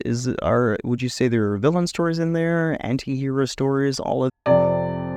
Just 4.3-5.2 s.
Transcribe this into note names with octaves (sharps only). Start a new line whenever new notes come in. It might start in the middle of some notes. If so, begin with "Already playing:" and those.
F2 C3 D5